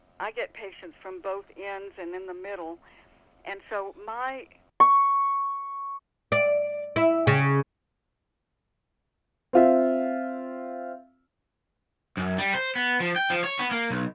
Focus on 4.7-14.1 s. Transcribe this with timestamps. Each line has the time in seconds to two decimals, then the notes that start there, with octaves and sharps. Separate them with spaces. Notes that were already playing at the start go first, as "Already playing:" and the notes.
4.80 C#6
6.32 D5
6.96 E4
7.27 C#3
9.53 C4 F4 E5
12.17 F#2
12.38 G3
12.54 C5
12.75 B3
13.00 F3
13.16 G5
13.30 F3
13.44 C#5
13.59 B3
13.71 A#3
13.90 B1